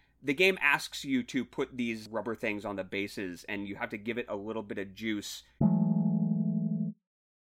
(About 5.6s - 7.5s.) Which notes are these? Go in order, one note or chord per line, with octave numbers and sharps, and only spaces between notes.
E3 F#3 G#3 A3